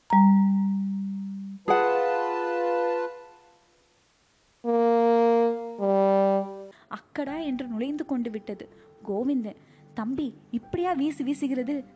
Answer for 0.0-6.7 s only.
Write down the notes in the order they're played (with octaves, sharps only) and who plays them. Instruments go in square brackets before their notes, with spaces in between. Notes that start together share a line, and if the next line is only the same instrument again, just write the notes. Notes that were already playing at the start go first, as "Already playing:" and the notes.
[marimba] G3 A#5
[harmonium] F4 B4 A5 [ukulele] G#4 F#5
[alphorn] A#3
G3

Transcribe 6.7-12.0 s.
அக்கடா என்று நுழைந்து கொண்டு விட்டது. கோவிந்தன் தம்பி இப்படியா வீசி வீசுகிறது?